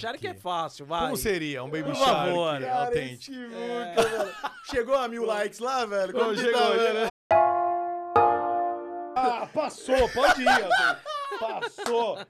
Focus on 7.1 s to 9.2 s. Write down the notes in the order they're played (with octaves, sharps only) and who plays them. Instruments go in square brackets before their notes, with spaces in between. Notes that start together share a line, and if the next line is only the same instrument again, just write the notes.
[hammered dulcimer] F4 C#6 [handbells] E5 G#5
[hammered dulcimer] D4 F4 [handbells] A#4 G#5 D#6